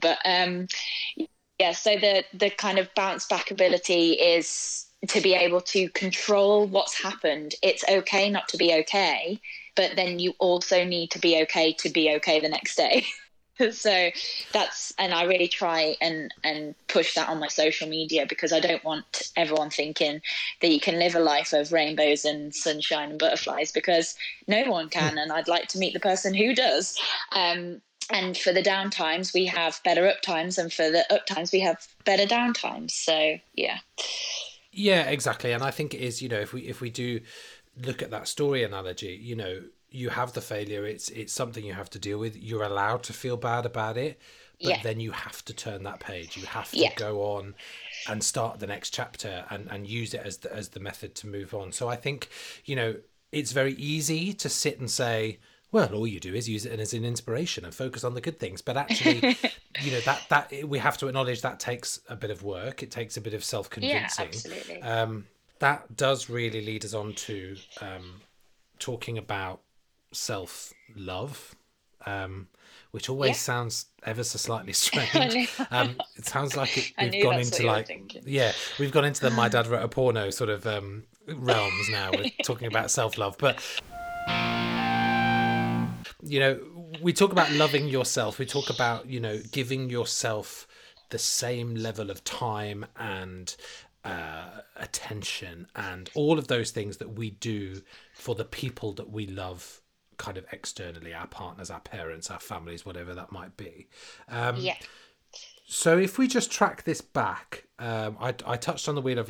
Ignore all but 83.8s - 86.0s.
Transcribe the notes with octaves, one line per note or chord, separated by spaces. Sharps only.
F5
A#2 F3
G5